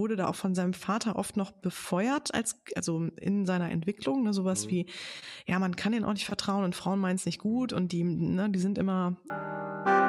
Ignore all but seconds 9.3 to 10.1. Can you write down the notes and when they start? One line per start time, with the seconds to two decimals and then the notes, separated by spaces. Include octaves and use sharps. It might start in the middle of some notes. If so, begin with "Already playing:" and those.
Already playing: D#3 G3 D4 G#4
9.85 G3 C4 F4 G4 B4 D5